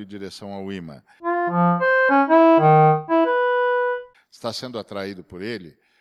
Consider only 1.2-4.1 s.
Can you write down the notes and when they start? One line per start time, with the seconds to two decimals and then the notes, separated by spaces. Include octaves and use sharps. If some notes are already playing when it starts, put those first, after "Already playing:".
1.23 F4
1.50 F3
1.80 C5
2.10 C#4
2.29 E4
2.60 D#3
3.10 E4
3.25 B4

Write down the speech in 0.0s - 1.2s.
em direção ao ímã?